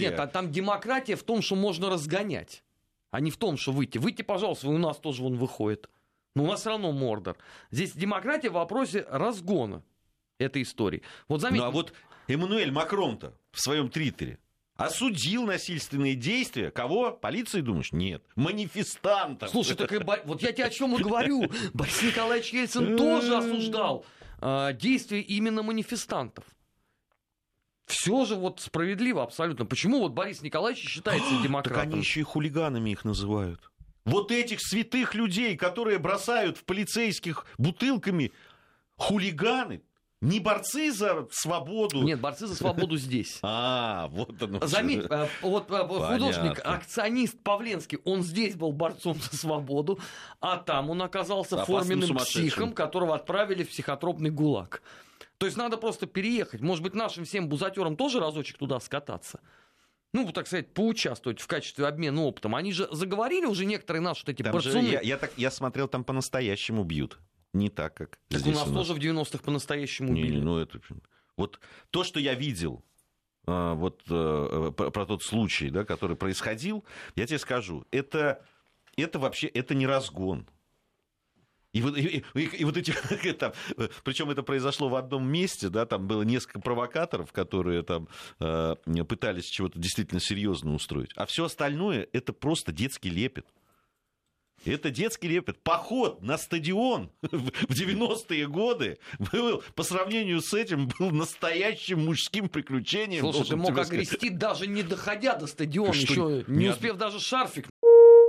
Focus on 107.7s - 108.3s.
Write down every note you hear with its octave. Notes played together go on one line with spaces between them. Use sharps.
A#4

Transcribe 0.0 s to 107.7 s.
нет, там, там демократия в том, что можно разгонять, а не в том, что выйти. Выйти, пожалуйста, у нас тоже вон выходит. Но у нас все равно Мордор. Здесь демократия в вопросе разгона этой истории. Вот заметьте... Ну а вот Эммануэль Макрон-то в своем твиттере осудил насильственные действия. Кого? Полиции, думаешь? Нет. Манифестантов. Слушай, так и, вот я тебе о чем и говорю. Борис Николаевич Ельцин тоже осуждал э, действия именно манифестантов. Все же вот справедливо абсолютно. Почему вот Борис Николаевич считается демократом? Так они еще и хулиганами их называют. Вот этих святых людей, которые бросают в полицейских бутылками, хулиганы, Не борцы за свободу. Нет, борцы за свободу здесь. А, вот оно. Заметь, э, вот э, художник, акционист Павленский, он здесь был борцом за свободу, а там он оказался форменным психом, которого отправили в психотропный гулаг. То есть надо просто переехать. Может быть, нашим всем бузатерам тоже разочек туда скататься ну, так сказать, поучаствовать в качестве обмена опытом. Они же заговорили уже некоторые наши вот эти там борцуны. Же, я, я, так, я смотрел, там по-настоящему бьют. Не так, как так здесь у нас, у нас тоже в 90-х по-настоящему не, били. Не, ну это... Вот то, что я видел, а, вот э, про тот случай, да, который происходил, я тебе скажу, это, это вообще это не разгон. И вот, и, и, и вот эти, там, причем это произошло в одном месте, да, там было несколько провокаторов, которые там э, пытались чего-то действительно серьезно устроить, а все остальное это просто детский лепет. Это детский лепет. Поход на стадион в 90-е годы был, по сравнению с этим, был настоящим мужским приключением. Слушай, ты мог огрести, даже не доходя до стадиона, Что, еще не, не успев даже шарфик